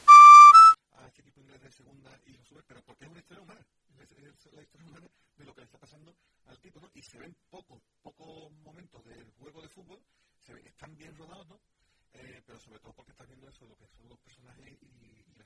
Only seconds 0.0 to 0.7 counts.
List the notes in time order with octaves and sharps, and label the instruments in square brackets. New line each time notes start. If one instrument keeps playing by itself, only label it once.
[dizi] D6
E6